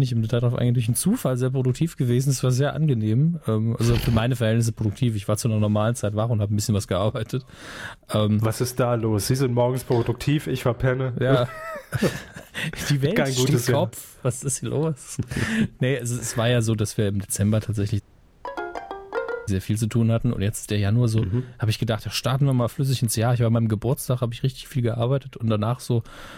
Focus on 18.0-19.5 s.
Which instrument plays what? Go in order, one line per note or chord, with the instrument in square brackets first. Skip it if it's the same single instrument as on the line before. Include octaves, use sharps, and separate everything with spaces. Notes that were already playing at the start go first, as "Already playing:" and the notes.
[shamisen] C#5 B5
F4 G#4
F5 G5
G4
G#4 A#4 C5
A#4 B4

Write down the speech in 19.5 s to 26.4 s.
sehr sehr viel zu tun hatten. Und jetzt ist der Januar so, mhm. habe ich gedacht, ja, starten wir mal flüssig ins Jahr. Ich war an meinem Geburtstag, habe ich richtig viel gearbeitet und danach so,